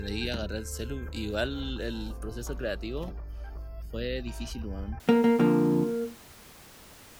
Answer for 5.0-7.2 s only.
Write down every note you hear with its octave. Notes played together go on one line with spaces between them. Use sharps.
A#3
A#3
F2 D3 F3 A#3